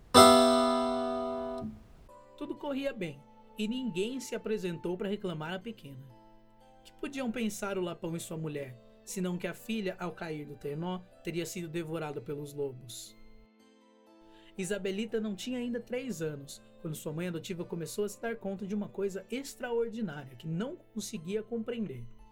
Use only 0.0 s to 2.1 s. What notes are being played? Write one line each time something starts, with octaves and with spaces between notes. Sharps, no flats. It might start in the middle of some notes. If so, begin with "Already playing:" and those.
B3 G4 E5 F5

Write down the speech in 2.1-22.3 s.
Tudo corria bem e ninguém se apresentou para reclamar a pequena. Que podiam pensar o Lapão e sua mulher, senão que a filha, ao cair do trenó, teria sido devorada pelos lobos. Isabelita não tinha ainda três anos, quando sua mãe adotiva começou a se dar conta de uma coisa extraordinária que não conseguia compreender.